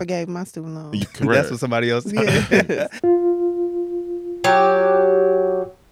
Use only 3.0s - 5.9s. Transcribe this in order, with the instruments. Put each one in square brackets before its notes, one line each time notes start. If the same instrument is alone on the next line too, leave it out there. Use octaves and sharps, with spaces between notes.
[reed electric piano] F4
[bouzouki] F#3 G4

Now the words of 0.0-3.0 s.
forgave my student loans. You- That's correct. what somebody else Yeah.